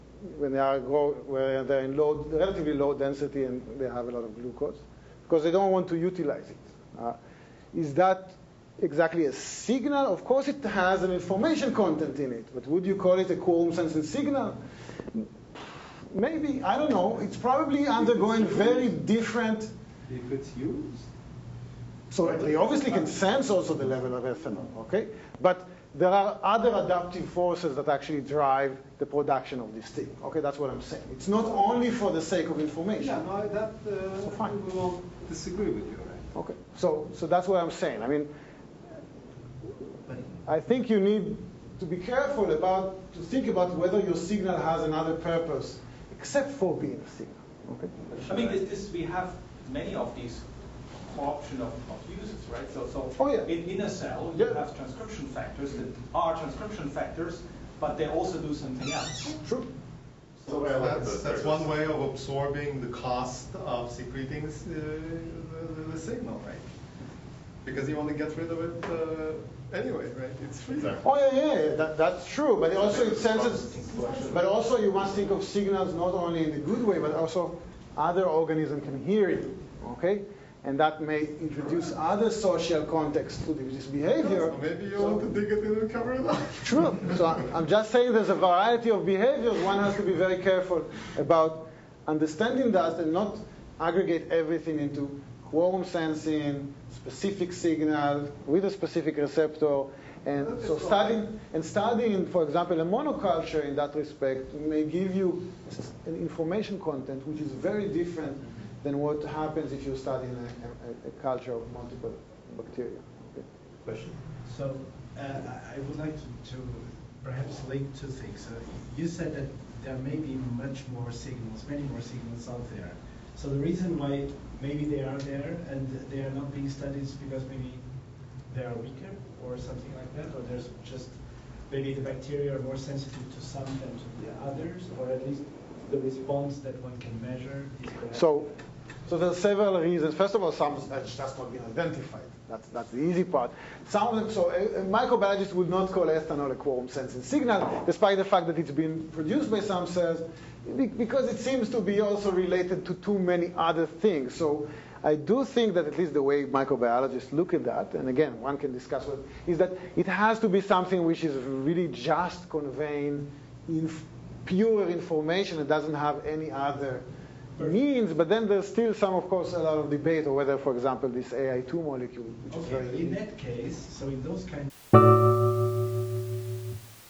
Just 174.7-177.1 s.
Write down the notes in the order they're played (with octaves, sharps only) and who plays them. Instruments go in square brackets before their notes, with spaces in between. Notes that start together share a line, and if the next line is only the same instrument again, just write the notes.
[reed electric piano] A2 F#4 D5 D6 E6